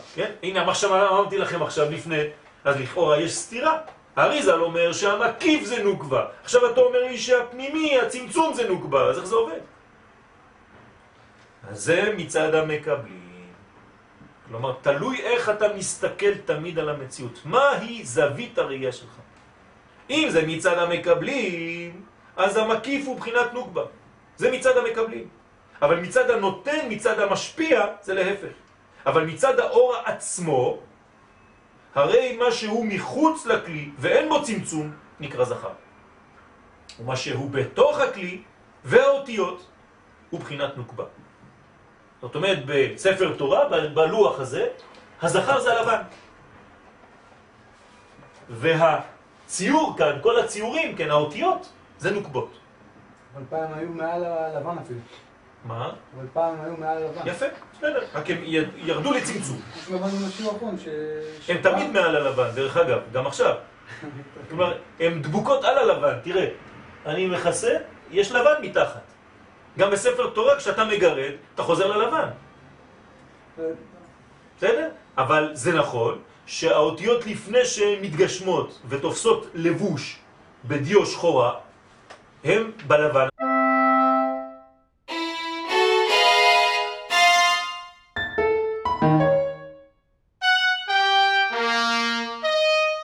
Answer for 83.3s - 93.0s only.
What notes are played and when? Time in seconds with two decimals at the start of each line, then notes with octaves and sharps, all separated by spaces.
83.40 C4 E5
85.08 E4
85.67 F#4 A4
86.07 G#4 B4 D#5 F5
87.10 F5 C6 D#6 F6 A6
88.16 A6
88.38 A4
88.85 B5
89.02 D#3
89.20 C#5
90.43 F#5
90.89 G4 G5
91.52 A#3
92.44 D#5